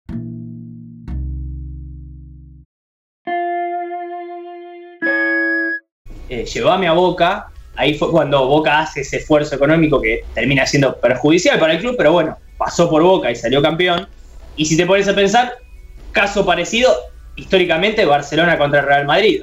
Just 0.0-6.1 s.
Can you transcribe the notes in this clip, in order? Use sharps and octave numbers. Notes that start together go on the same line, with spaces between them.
A#1 E3
C2 D#3
F4
E4 C#5 G#6